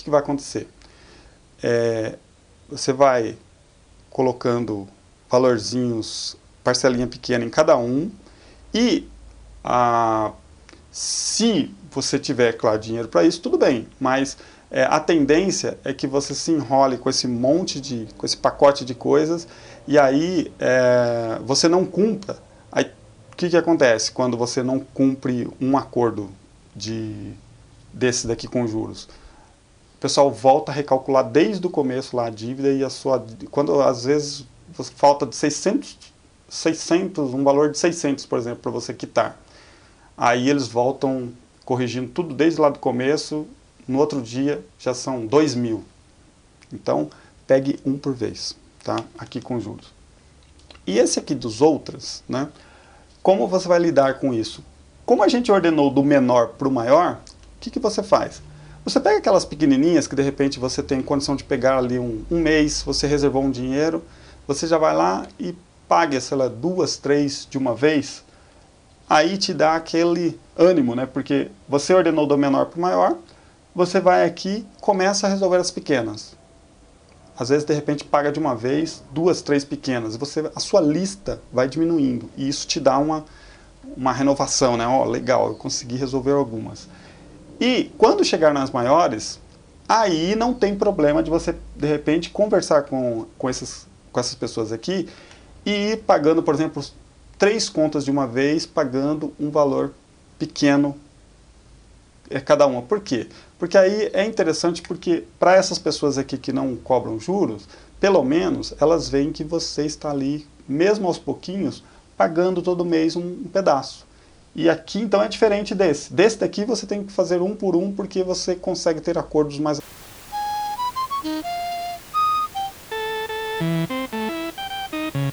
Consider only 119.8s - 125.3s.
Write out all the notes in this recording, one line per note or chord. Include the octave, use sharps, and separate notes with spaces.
G#5
B5
C6
C#6
D#4
F5
D#6
G5
A4
A4
E3
C4
A3
E4
G5
G5
D#4
C#3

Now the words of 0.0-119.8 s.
que vai acontecer? É, você vai colocando valorzinhos, parcelinha pequena em cada um, e a, se você tiver, claro, dinheiro para isso, tudo bem, mas é, a tendência é que você se enrole com esse monte de, com esse pacote de coisas, e aí é, você não cumpra. Aí o que, que acontece quando você não cumpre um acordo de, desse daqui com juros? O pessoal volta a recalcular desde o começo lá a dívida e a sua... Quando às vezes falta de 600, 600, um valor de 600, por exemplo, para você quitar. Aí eles voltam corrigindo tudo desde lá do começo, no outro dia já são 2 mil. Então, pegue um por vez, tá? Aqui com juros. E esse aqui dos outros, né? Como você vai lidar com isso? Como a gente ordenou do menor para o maior, o que, que você faz? Você pega aquelas pequenininhas que de repente você tem condição de pegar ali um, um mês, você reservou um dinheiro, você já vai lá e paga, sei lá, duas, três de uma vez, aí te dá aquele ânimo, né? Porque você ordenou do menor para o maior, você vai aqui começa a resolver as pequenas. Às vezes, de repente, paga de uma vez duas, três pequenas. Você, a sua lista vai diminuindo e isso te dá uma, uma renovação, né? Ó, oh, legal, eu consegui resolver algumas. E quando chegar nas maiores, aí não tem problema de você, de repente, conversar com, com esses com essas pessoas aqui e ir pagando, por exemplo, três contas de uma vez, pagando um valor pequeno é, cada uma. Por quê? Porque aí é interessante porque para essas pessoas aqui que não cobram juros, pelo menos elas veem que você está ali, mesmo aos pouquinhos, pagando todo mês um, pedaço. E aqui então é diferente desse. Desse daqui você tem que fazer um por um porque você consegue ter acordos mais